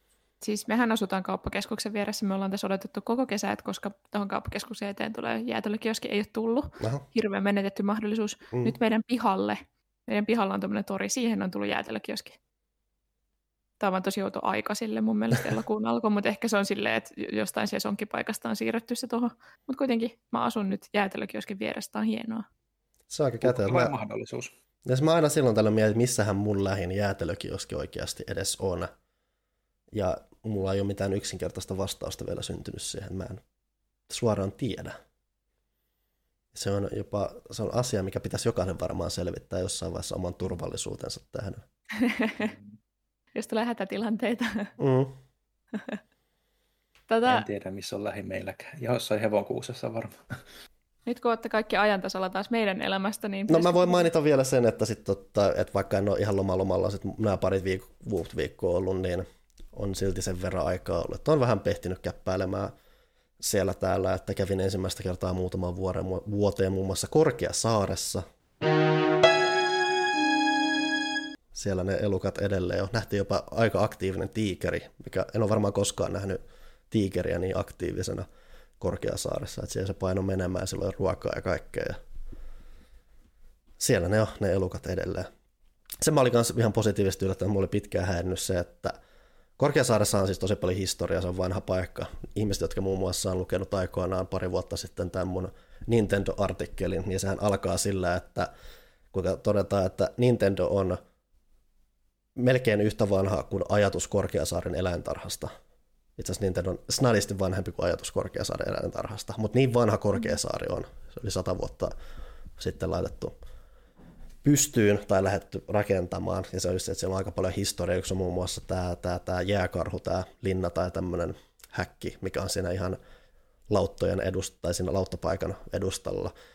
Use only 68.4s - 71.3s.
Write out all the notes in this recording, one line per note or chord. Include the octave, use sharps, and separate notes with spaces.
D#3 F#4 A#4 D#5
E5 G#5 G#6
C#4 D#4